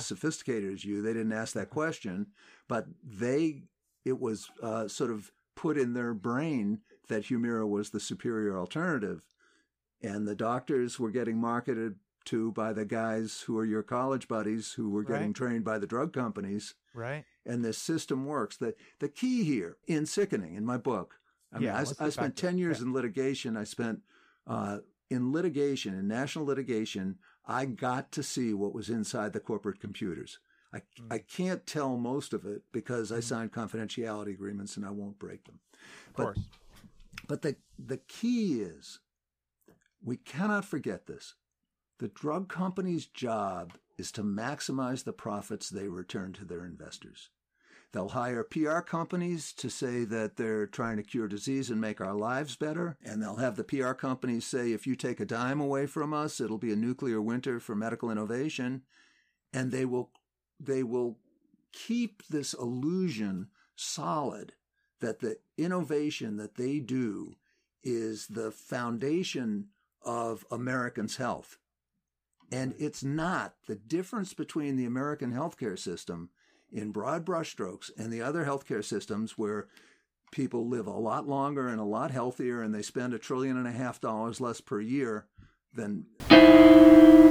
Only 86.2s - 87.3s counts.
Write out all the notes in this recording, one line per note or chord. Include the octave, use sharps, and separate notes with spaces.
D#4 E4 C5